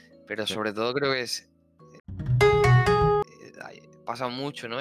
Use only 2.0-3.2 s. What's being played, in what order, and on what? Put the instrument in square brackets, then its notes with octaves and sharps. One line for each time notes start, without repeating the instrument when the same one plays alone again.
[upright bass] F#2
D#3
B2
C#3
[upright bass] C#3 [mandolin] G#4
[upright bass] D#3
[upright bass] B2 [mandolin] F#4
[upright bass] D#3
[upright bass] F3 [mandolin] G#4
[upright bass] D#3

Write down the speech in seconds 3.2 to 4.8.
eh, pasa mucho, ¿no?